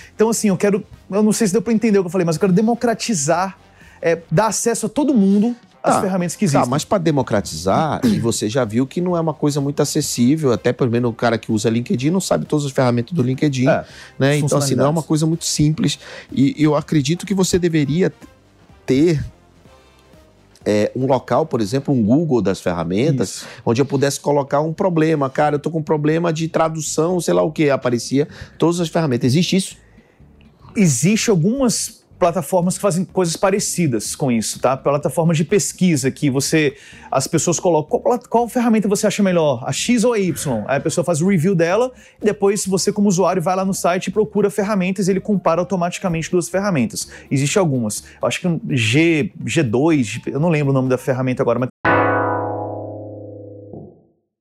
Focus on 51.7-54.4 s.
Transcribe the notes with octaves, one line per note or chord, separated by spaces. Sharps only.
G#2 E3 B3 C#4 F#4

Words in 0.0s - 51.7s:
então, assim, eu quero, eu não sei se deu para entender o que eu falei, mas eu quero democratizar, é, dar acesso a todo mundo às Tá, ferramentas que existem. Tá, mas para democratizar, e você já viu que não é uma coisa muito acessível, até pelo menos o cara que usa LinkedIn não sabe todas as ferramentas do LinkedIn, É, né? as Então, assim, não é uma coisa muito simples. E eu acredito que você deveria ter é, um local, por exemplo, um Google das ferramentas, Isso. onde eu pudesse colocar um problema. Cara, eu tô com um problema de tradução, sei lá o que, aparecia todas as ferramentas. Existe isso? Existe algumas plataformas que fazem coisas parecidas com isso, tá? Plataformas de pesquisa que você, as pessoas colocam qual, qual ferramenta você acha melhor, a X ou a Y. Aí a pessoa faz o review dela e depois você como usuário vai lá no site e procura ferramentas e ele compara automaticamente duas ferramentas. Existem algumas. Eu acho que um G, G2, eu não lembro o nome da ferramenta agora, mas